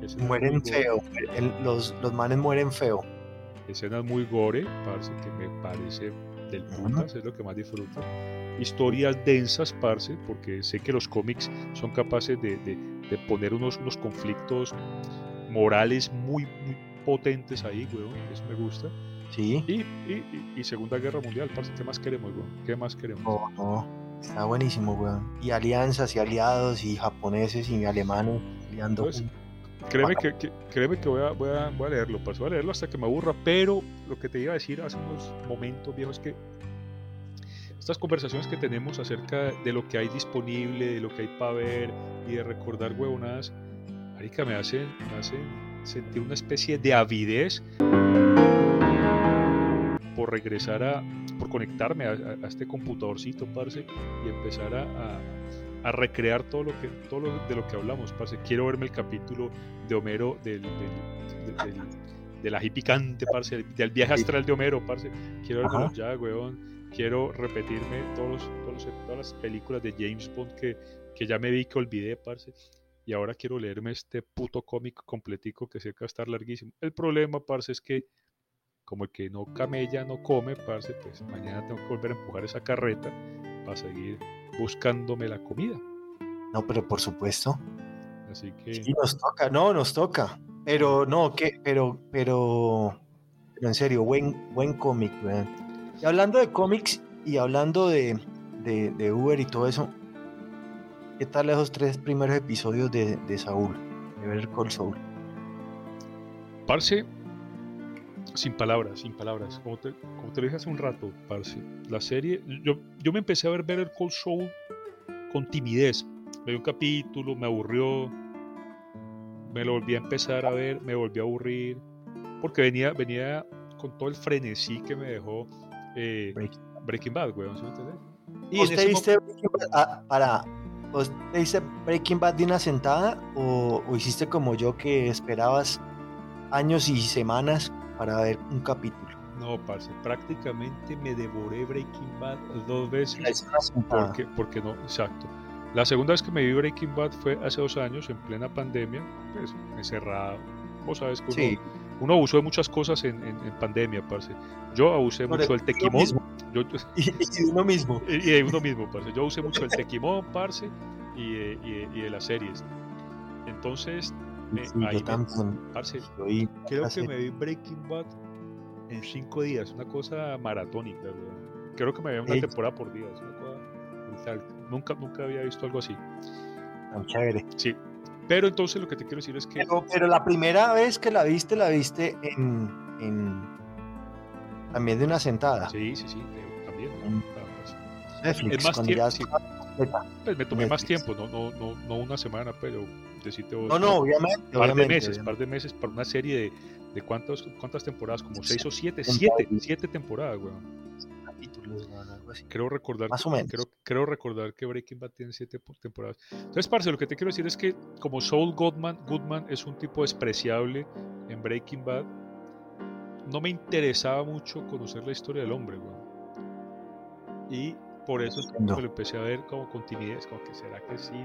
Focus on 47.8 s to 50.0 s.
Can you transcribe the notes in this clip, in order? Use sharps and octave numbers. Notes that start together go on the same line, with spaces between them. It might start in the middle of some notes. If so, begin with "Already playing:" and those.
Already playing: G2 D3 G3 B3 C4 B4
G2
C4
E3 A#3 A#4
C#3
D#2
G#3
E3
C#3
D#2